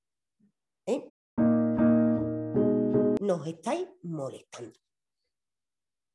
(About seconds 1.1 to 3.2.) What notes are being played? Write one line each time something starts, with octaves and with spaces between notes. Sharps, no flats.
A#2 A#3 D#4
A#2 A#3 D#4
A#2 A#3 D#4
B2 G#3 D#4
B2 G#3 D#4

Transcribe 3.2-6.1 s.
nos estáis molestando.